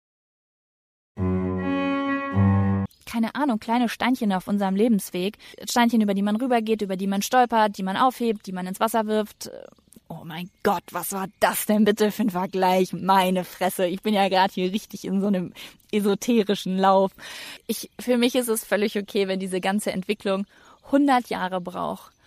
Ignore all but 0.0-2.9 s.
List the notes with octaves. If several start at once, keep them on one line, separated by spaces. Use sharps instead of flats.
F#2
C#4
G2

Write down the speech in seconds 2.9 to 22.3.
keine Ahnung, kleine Steinchen auf unserem Lebensweg. Steinchen, über die man rübergeht, über die man stolpert, die man aufhebt, die man ins Wasser wirft. Oh mein Gott, was war das denn bitte für ein Vergleich? Meine Fresse. Ich bin ja gerade hier richtig in so einem esoterischen Lauf. Ich, für mich ist es völlig okay, wenn diese ganze Entwicklung 100 Jahre braucht.